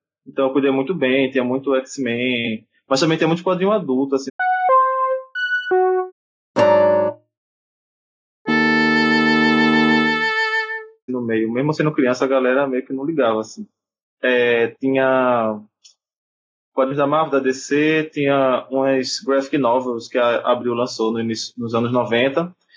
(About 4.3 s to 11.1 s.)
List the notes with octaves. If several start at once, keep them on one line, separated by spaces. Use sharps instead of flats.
F#5
C5
F#6
F#4
G#2 F#3 D4 C5 D5 A#5
D#2 A4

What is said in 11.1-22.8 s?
no meio. Mesmo sendo criança, a galera meio que não ligava, assim. É, tinha quadrinhos da Marvel, da DC, tinha umas graphic novels que a Abril lançou no início, nos anos 90.